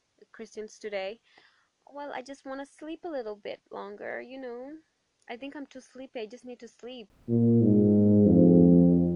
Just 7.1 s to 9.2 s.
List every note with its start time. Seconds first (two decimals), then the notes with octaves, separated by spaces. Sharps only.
7.29 A#2
7.61 G#2
8.27 F2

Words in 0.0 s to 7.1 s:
christians today. Well i just want to sleep a little bit longer you know. I think i'm too sleepy. I just need to sleep.